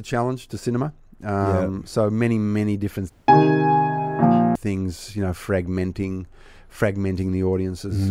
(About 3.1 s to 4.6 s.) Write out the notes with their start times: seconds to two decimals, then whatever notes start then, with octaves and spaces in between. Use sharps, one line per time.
3.28 C3 D#3 G#5
4.19 A#2 F3